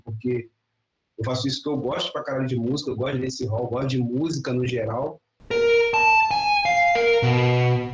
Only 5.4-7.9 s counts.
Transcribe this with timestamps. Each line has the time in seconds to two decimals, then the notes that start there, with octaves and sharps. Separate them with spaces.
5.51 A#4
5.94 A5
6.31 G#5
6.66 F5
6.95 A#4
7.23 B2